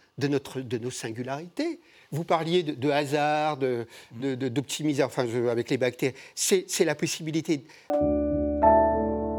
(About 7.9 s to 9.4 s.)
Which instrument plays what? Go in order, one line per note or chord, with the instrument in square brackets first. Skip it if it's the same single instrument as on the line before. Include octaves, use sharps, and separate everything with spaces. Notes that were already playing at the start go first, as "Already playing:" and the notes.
Already playing: [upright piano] D4 D5 F#5
D2
D2
A3 E5 A5
A3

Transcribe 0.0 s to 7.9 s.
de, de nos singularités. Vous parliez de, hasard, d'optimisation, enfin, avec les bactéries. C'est la possibilité